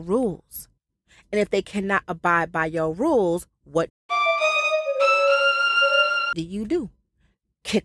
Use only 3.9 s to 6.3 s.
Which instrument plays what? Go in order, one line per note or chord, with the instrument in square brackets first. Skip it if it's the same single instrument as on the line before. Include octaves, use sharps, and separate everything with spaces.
[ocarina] F5 [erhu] D6
[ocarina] E5
[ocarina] D#5 [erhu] D#6
[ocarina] D5
D#5
C#5
C5
[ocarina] C#5 [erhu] E6
[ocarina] C#5
[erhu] F6
[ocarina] C#5
D5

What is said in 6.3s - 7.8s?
do you do? Kick